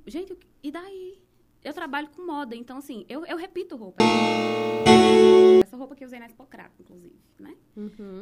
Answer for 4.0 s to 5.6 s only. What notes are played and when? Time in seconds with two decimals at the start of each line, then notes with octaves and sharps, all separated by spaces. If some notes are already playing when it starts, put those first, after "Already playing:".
Already playing: A#2 A3 D#4
4.86 A2 A3 F#4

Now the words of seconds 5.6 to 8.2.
Essa roupa que eu usei na Expocrato, inclusive, né? Uhum.